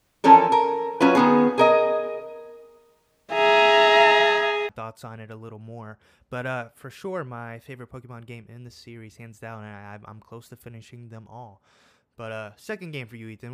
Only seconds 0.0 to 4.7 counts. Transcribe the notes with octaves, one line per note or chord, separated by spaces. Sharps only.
E3 F3 C#4 A4 A#4
A#4
F#3 C#4 F4 B4
D#3 B3 G#4
G#4 A#4 D#5
G#4 E5 A#5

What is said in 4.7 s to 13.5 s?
thoughts on it a little more. But uh, for sure, my favorite Pokemon game in the series, hands down, and I, I'm close to finishing them all. But uh, second game for you, Ethan.